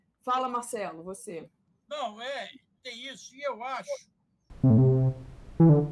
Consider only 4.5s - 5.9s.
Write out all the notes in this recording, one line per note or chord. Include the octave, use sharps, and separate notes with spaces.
C3
A2
C3
E3
D3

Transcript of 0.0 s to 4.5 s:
Fala, Marcelo, você. Não, é, tem isso. E eu acho